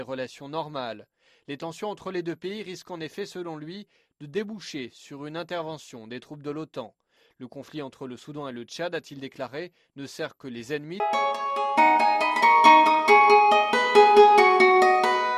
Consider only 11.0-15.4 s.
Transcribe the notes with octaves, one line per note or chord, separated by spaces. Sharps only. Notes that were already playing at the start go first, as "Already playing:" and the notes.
Already playing: G#4 E5
C#5
C#5
G#4
D#4 F#5
D#4 G#5
D#5 B5
B5
A#4 C#6
D#4 C#6
D#4 D#6
G#4 C#6
G#4
D#5
B4
G#4
G#4
F#4 C#6
F#4
D#5
B4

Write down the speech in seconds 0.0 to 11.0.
relations normales. Les tensions entre les deux pays risquent en effet, selon lui, de déboucher sur une intervention des troupes de l'OTAN. Le conflit entre le Soudan et le Tchad, a-t-il déclaré, ne sert que les ennemis